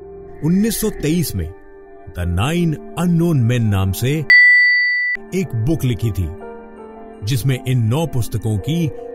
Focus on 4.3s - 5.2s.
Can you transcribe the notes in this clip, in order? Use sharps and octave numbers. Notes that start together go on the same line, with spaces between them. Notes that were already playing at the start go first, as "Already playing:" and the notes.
Already playing: B6